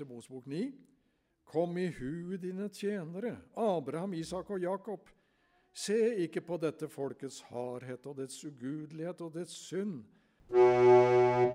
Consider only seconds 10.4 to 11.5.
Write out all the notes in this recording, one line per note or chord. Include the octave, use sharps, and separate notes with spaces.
B2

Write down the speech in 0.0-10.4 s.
Mosbok 9.: Kom i hu dine tjenere, Abraham, Isak og Jakob. Se ikke på dette folkets hardhet og dets ugudelighet og dets synd,